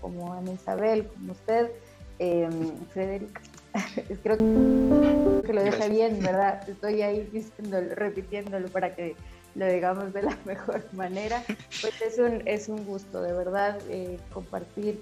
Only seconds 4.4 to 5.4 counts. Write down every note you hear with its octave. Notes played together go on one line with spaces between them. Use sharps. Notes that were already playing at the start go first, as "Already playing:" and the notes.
Already playing: A3
C4
D4
G4